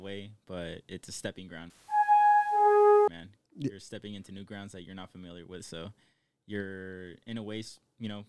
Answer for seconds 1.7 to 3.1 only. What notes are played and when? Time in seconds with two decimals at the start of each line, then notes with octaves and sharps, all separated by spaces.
1.91 G#5
2.54 G#4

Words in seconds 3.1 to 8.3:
man. You're stepping into new grounds that you're not familiar with. So you're in a way, you know,